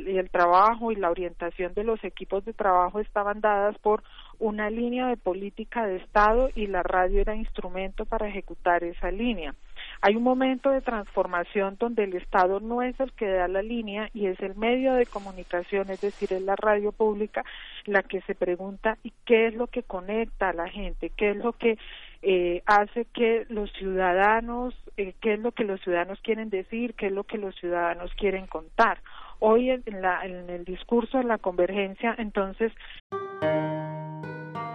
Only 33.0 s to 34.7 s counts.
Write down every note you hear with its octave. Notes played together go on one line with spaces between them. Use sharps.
G4
D#3
B4
A#3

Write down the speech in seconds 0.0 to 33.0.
el trabajo y la orientación de los equipos de trabajo estaban dadas por una línea de política de Estado y la radio era instrumento para ejecutar esa línea. Hay un momento de transformación donde el Estado no es el que da la línea y es el medio de comunicación, es decir, es la radio pública la que se pregunta ¿y qué es lo que conecta a la gente? ¿Qué es lo que eh, hace que los ciudadanos, eh, qué es lo que los ciudadanos quieren decir, qué es lo que los ciudadanos quieren contar. Hoy en, la, en el discurso de la convergencia, entonces,